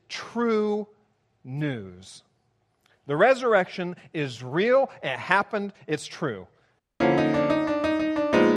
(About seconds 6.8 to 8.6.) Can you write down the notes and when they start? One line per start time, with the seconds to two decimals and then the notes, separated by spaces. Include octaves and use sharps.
7.00 D3 F3 A#3 C#4 E4
7.18 D#4
7.34 D4
7.50 D#4
7.67 D4
7.84 D#4
7.99 D#4
8.16 D4
8.33 A#2 F3 G#3 B3 D#4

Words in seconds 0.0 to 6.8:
true news. The resurrection is real, it happened, it's true.